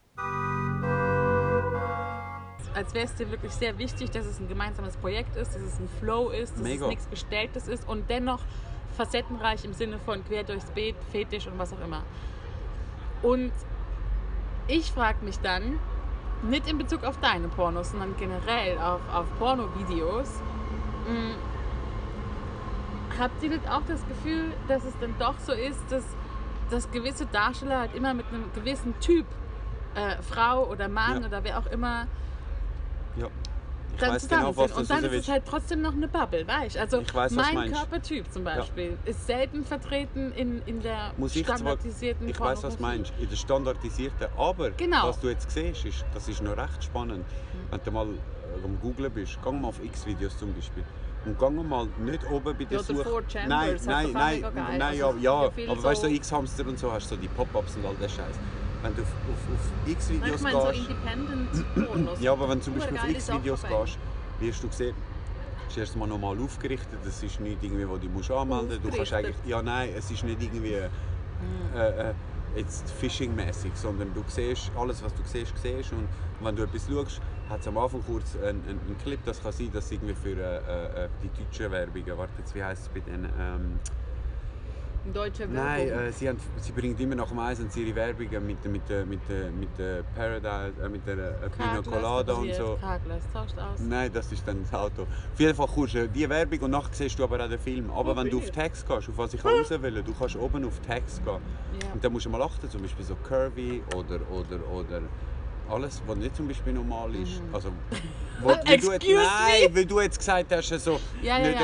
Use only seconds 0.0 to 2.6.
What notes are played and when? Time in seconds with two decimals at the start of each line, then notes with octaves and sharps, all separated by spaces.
0.18 F#1 G4 B4 D#6
0.82 A#3 G4 B4 C5
1.74 A#3 C#4 F5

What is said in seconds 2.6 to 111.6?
als wäre es dir wirklich sehr wichtig, dass es ein gemeinsames Projekt ist, dass es ein Flow ist, dass Mega. es nichts Gestelltes ist und dennoch facettenreich im Sinne von quer durchs Beet, Fetisch und was auch immer. Und ich frage mich dann, nicht in Bezug auf deine Pornos, sondern generell auf, auf Pornovideos, mh, habt ihr nicht auch das Gefühl, dass es dann doch so ist, dass, dass gewisse Darsteller halt immer mit einem gewissen Typ, äh, Frau oder Mann Ja. oder wer auch immer, dann weiß zusammen genau, sind. Und dann ist es halt trotzdem noch eine Bubble, weißt Also Ich weiß, mein. Körpertyp zum Beispiel ist selten vertreten in, in der zwar, standardisierten ich weiß, was meinst, in der standardisierten, aber Genau. was du jetzt siehst, ist, das ist noch recht spannend. Wenn du mal äh, am Googlen bist, geh mal auf X-Videos zum Beispiel. Und geh mal nicht oben bei der Ja, Suche. Nein, nein, nein, nein, ja, ja, ja aber weißt du, so X-Hamster und so hast du so die Pop-Ups und all das Scheiß. Wenn du auf, auf, auf X-Videos ich meine so gehst, Independent-Pornos. Ja, aber wenn du zum Beispiel auf X-Videos gehst, wirst du sehen, ist erst mal normal aufgerichtet. Das ist nicht irgendwie, wo du musst anmelden musst. Du kannst eigentlich, ja nein, es ist nicht irgendwie äh, äh, jetzt Phishing-mäßig, sondern du siehst alles, was du siehst, siehst und wenn du etwas schaust, hat es am Anfang kurz einen, einen, Clip, das kann sein, dass irgendwie für äh, äh, die deutschen Werbungen, warte jetzt, wie heisst es bei denen? Ähm, Deutsche Werbung. Nein, äh, sie, haben, sie bringen immer nach dem Eisen ihre Werbungen mit, der- mit, der- mit, der- mit der Paradise, äh, mit der äh, Colada und so. Karglas, tauscht aus. Nein, das ist dann das Auto. Auf jeden Fall kommst du die Werbung und nachher siehst du aber auch den Film. Aber wenn du auf Text gehst, auf was ich raus will, du kannst oben auf Text gehen. Ja. Und dann musst du mal achten, zum Beispiel so Curvy oder, oder, oder alles, was nicht zum Beispiel normal ist. Also, wo, weil du jetzt, nein, weil du jetzt gesagt hast, so, Ja, ja, nicht, ja.